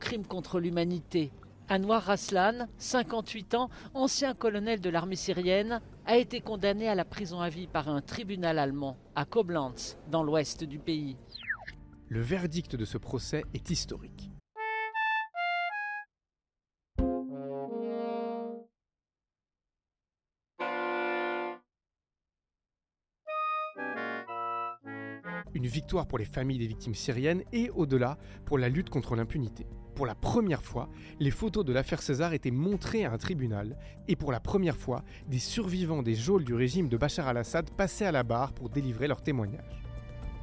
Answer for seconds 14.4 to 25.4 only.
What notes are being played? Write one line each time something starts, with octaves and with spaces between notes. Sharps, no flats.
A4
A5
F5
G#5
C4 F4 G#4 C5
C#3
G#3 A#3
F3 B3 D4 F4
D#5 D#6
B2 G3 C4 D4 G4 G#5
A#2 G#3 A#3 C#4 F4 F#4
A#2 F5 B5 E6
A2 C#4
D2 F3 G#3